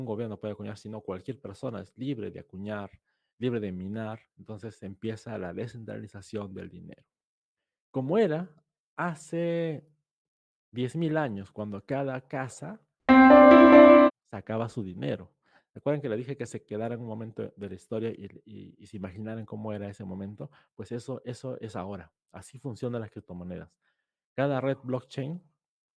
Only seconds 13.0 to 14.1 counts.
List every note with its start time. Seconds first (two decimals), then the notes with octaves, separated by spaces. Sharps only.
13.09 C4
13.30 D4
13.51 E4
13.72 D4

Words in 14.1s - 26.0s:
sacaba su dinero. Recuerden que le dije que se quedara en un momento de la historia y, se imaginaran cómo era ese momento. Pues eso, eso es ahora. Así funcionan las criptomonedas. Cada red blockchain